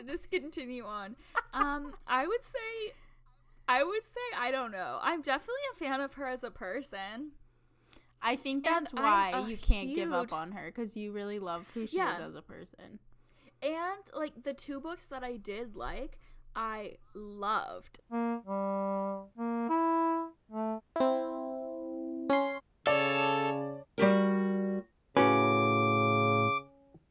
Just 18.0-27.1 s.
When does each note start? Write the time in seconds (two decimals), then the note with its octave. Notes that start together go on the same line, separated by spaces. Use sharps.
18.12 A#3
18.46 G3
19.38 A#3
19.69 E4
20.51 A3
20.96 C4 E4
22.30 C#4 C6
22.87 C#3 A4 C#5 D5 A5
23.98 G3 F#4 G4 A#4
25.17 A2 C#3 C#4 F#4 B4 D6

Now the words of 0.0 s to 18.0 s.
to just continue on. Um, I would say, I would say I don't know. I'm definitely a fan of her as a person. I think that's And why you can't give up on her because you really love who she is as a person. And like the two books that I did like, I loved.